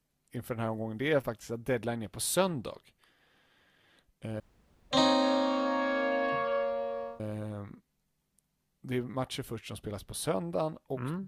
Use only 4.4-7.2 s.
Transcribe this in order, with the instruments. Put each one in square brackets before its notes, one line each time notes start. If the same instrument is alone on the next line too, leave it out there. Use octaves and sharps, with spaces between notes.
[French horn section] A#3 C#5 [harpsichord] C4 D#4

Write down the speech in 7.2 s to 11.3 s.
Det är matcher först som spelas på söndagen och Mm.